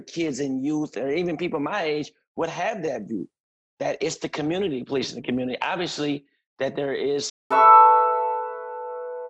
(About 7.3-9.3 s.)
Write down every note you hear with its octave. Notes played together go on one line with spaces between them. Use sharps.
A4 B4 E5 C#6